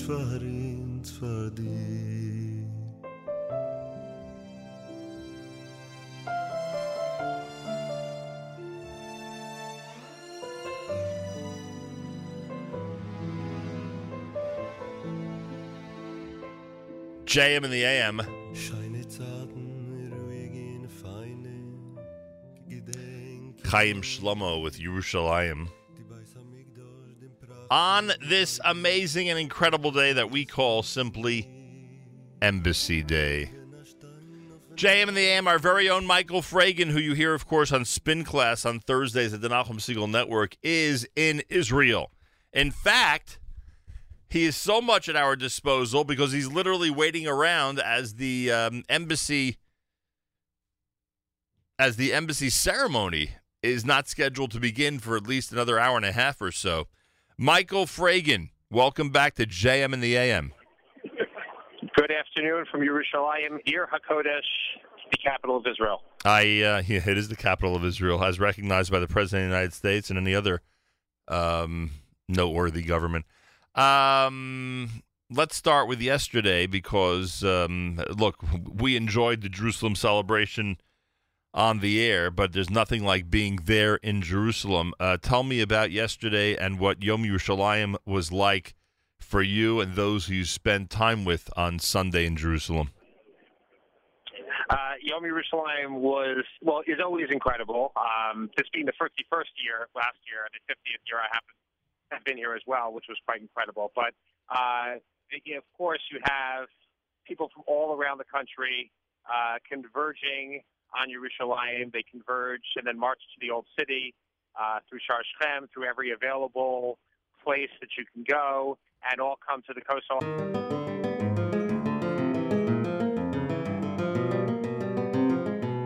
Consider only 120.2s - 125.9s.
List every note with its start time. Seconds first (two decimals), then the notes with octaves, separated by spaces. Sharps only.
120.21 D#3
120.38 G3
120.54 B3
120.70 D3
120.87 G3
121.04 B3
121.20 G#2
121.36 F3
121.52 G#3
121.69 D2
121.86 D3
122.02 F3
122.18 C3
122.34 E3
122.51 G#3
122.67 A#2
122.84 F3
123.00 A#3
123.17 F2
123.33 C#3
123.49 E3
123.65 G2
123.82 D3
123.98 F3
124.15 B2
124.31 G3
124.48 A#3
124.64 B2
124.80 G3
124.97 B3
125.13 C3
125.29 F3
125.46 G#3
125.62 B2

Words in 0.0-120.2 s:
verrinnt für dich. JM in the AM. Scheine Zarten, ruhigen. Chaim Shlomo with Yerushalayim. On this amazing and incredible day that we call simply Embassy Day. JM and the AM, our very own Michael Fragin, who you hear, of course, on Spin Class on Thursdays at the Nachum Segal Network, is in Israel. In fact, he is so much at our disposal because he's literally waiting around as the um, embassy as the embassy ceremony is not scheduled to begin for at least another hour and a half or so. Michael Fragin, welcome back to JM and the AM. Good afternoon from Yerushalayim, Ir HaKodesh, the capital of Israel. I uh, yeah, it is the capital of Israel, as recognized by the president of the United States and any other um, noteworthy government. Um, let's start with yesterday because um, look, we enjoyed the Jerusalem celebration on the air, but there's nothing like being there in Jerusalem. Uh, tell me about yesterday and what Yom Yerushalayim was like for you and those you spent time with on Sunday in Jerusalem. Uh, Yom Yerushalayim was, well, is always incredible. Um, this being the 51st year, last year, the 50th year I happen have been here as well, which was quite incredible. But uh, of course, you have people from all around the country uh, converging on Yerushalayim. They converge and then march to the old city uh, through Shar Shechem, through every available place that you can go, and all come to the Kotel.